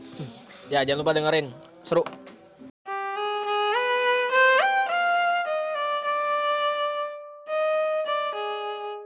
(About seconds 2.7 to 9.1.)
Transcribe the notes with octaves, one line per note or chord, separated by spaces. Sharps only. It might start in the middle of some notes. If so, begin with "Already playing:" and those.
G4
G#4
G#4
B4
C5
G5
F5
D#5
D5
D5
D#5
D5
G#4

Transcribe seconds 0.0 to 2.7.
ya, jangan lupa dengerin. Seru.